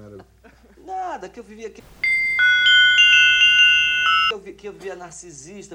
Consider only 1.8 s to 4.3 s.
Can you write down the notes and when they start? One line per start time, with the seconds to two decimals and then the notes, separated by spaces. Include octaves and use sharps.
2.04 C7
2.39 F#6
2.66 G7
2.98 F7
3.13 E7
3.41 F7
3.59 F7
4.06 E6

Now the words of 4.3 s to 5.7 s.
eu, que eu via narcisista,